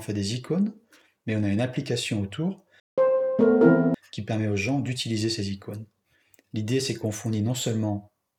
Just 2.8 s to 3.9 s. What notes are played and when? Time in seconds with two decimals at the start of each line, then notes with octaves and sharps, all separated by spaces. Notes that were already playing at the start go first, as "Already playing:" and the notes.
2.98 C5
3.39 A3 B3 A#4
3.61 E3 C4 E4 A#4